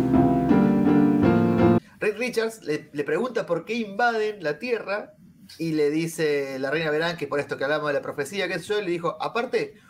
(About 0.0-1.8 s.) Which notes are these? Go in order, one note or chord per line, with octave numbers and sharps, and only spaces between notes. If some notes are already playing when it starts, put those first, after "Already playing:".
Already playing: C#2 C3 E3
C#2 C3 E3
D3 G3 A#3 D4
D3 G3 A#3 D4
A2 F3 A#3
A2 F3 A#3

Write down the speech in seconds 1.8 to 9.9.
Reed Richards le, le pregunta por qué invaden la Tierra y le dice la reina Verán que por esto que hablamos de la profecía, qué sé yo, le dijo, aparte,